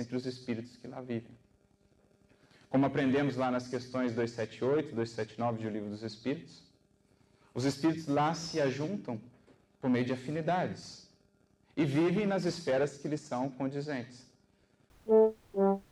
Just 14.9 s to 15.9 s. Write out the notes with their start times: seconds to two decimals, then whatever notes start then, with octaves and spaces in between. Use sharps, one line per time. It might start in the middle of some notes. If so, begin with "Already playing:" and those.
15.09 A3 A4
15.56 G3 G4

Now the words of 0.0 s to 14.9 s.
entre os espíritos que lá vivem. Como aprendemos lá nas questões 278, 279 do Livro dos Espíritos, os espíritos lá se ajuntam por meio de afinidades e vivem nas esferas que lhes são condizentes.